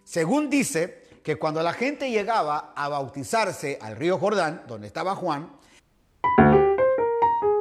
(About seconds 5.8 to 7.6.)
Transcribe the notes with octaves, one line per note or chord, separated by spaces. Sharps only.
B5
D2
G4
C5
A#4
A#5
G#4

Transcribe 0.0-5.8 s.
Según dice que cuando la gente llegaba a bautizarse al río Jordán, donde estaba Juan,